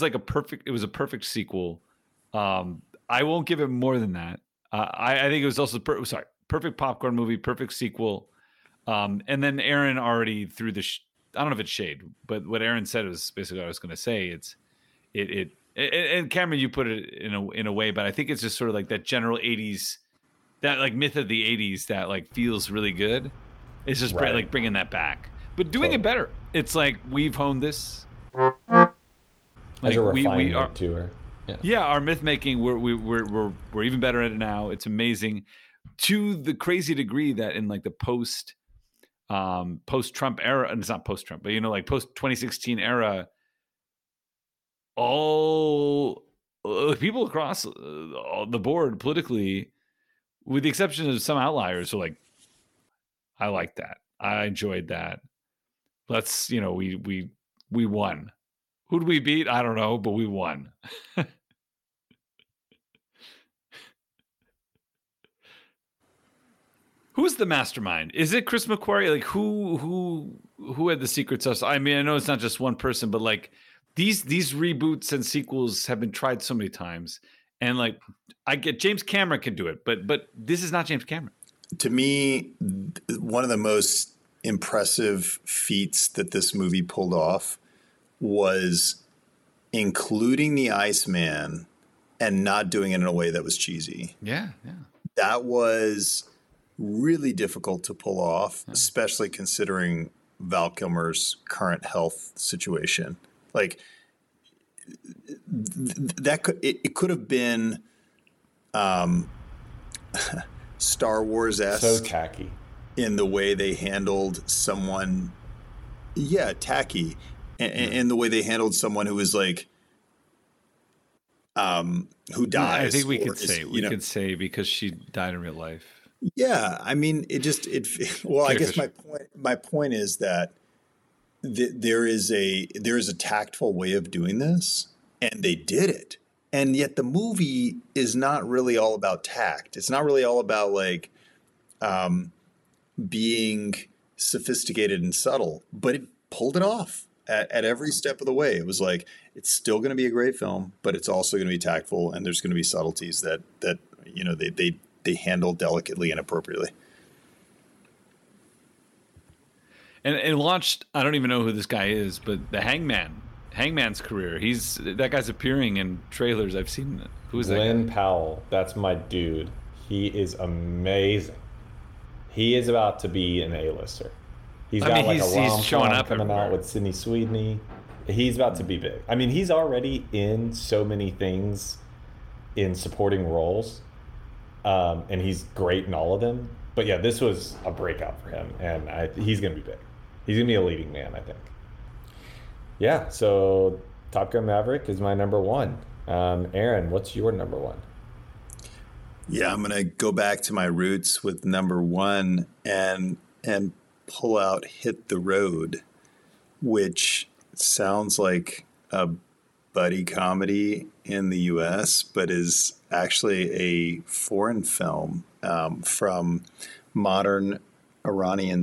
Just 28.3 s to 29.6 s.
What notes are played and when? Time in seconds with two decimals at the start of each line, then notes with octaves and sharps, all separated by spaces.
28.36 C3
28.71 F3 A#3